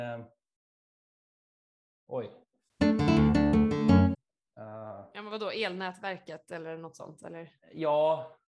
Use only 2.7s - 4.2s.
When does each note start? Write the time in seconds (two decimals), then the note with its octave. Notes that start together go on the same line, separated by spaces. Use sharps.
2.81 A3 D4
2.99 D3
3.08 E4
3.17 D2
3.34 D2 D4
3.53 A3
3.71 D3
3.88 F#2 C#4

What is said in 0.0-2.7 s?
eh, oj.